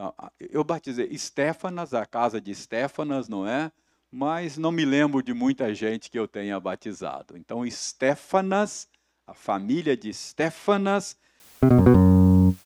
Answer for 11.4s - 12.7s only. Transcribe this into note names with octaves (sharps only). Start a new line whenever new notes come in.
C3
B2
F#2
B2
F#2